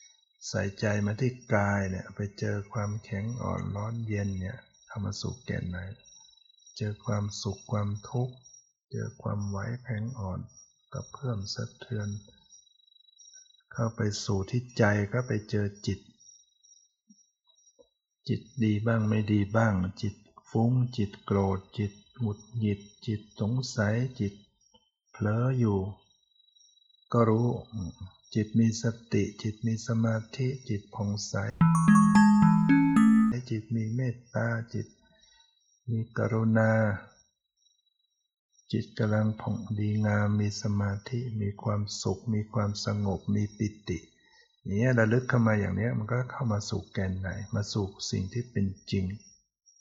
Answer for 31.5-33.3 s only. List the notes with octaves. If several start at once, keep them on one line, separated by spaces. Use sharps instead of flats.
E3
C#6
G#3
C#6
G#3 A5
E3
C#4
A3 D#6